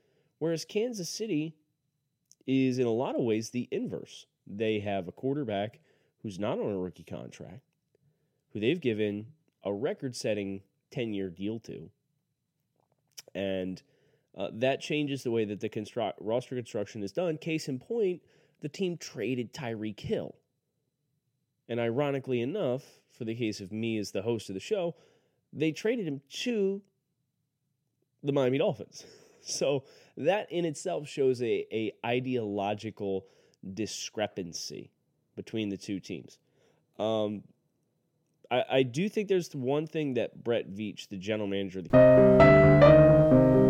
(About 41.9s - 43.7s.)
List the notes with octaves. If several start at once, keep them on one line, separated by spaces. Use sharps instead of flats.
C3 D#5
G3
D2 E5
D2
D5
D#3 D#5
D#3
C3
G3